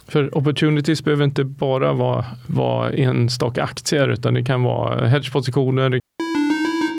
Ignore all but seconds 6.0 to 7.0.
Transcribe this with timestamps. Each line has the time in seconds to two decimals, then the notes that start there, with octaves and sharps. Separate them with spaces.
6.20 E4
6.35 D4
6.50 D#4
6.65 E4
6.81 D#4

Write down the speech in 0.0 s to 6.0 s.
För opportunities behöver inte bara vara, vara enstaka aktier utan det kan vara hedgepositioner, det